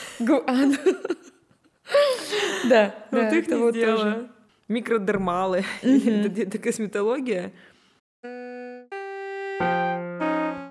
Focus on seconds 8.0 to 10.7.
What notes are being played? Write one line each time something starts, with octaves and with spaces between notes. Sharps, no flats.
B3
G4
F3 G5
C#4 D#4